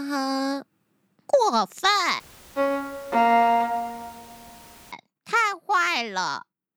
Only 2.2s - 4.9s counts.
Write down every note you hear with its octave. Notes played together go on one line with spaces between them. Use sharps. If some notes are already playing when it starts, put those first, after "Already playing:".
C#4
A#3